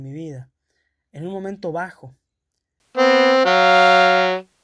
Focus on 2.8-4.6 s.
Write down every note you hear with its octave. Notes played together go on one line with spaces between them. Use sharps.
B3 C4
F#3 F5